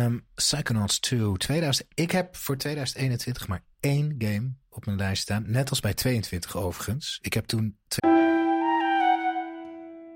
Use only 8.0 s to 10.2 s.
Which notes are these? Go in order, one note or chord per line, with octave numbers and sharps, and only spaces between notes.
E4 G5
A#5
G5
F#5
F#5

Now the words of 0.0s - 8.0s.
Um, Psychonauts 2, 2000. Ik heb voor 2021 maar één game op mijn lijst staan. Net als bij 22 overigens. Ik heb toen